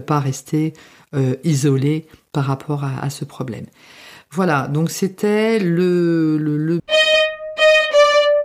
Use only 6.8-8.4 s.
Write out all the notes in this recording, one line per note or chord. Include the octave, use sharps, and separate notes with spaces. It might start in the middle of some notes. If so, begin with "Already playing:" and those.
D#5
D#5
D5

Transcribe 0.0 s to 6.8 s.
pas rester euh, isolé par rapport à, ce problème. Voilà, donc c'était le,